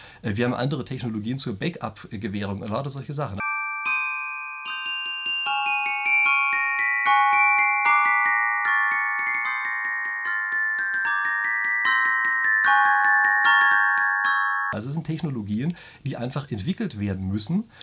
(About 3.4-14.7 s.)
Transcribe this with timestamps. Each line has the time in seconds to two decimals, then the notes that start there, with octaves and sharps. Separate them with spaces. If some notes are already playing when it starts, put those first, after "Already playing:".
Already playing: A5 D6 G6 D7
3.86 C6 D#6 G6 D#7
4.65 C6 D#6 G6 F7
4.86 F7
5.06 F7
5.26 F7
5.46 G#5 C#6 F6 E7
5.66 D#7
5.86 C#7
6.06 D7
6.25 C#6 F6 D#7
6.53 A#6
6.79 B6
7.05 G#5 C#6 F#6 C#7
7.33 D7
7.59 C7
7.85 A#5 D6 F#6 C7
8.05 B6
8.26 A#6
8.65 C#6 F6 A6
8.92 C#7
9.19 C#7
9.27 C7
9.35 C#7
9.45 C6 D#6 G6 C7
9.65 A#6
9.85 A#6
10.05 A#6
10.25 C6 F6 A6
10.52 A6
10.79 G6
10.94 G6
11.05 A#5 D6 G6 G#6
11.25 A#6
11.45 B6
11.65 B6
11.85 C6 E6 G6 A#6
12.05 A#6
12.25 A#6
12.44 A6
12.65 G#5 C#6 F#6 G6
12.85 G#6
13.05 A6
13.25 A#6
13.45 A#5 C#6 F6 A6
13.61 G#6
13.71 G6
13.98 G#6
14.24 C#6 E6 G6 G#6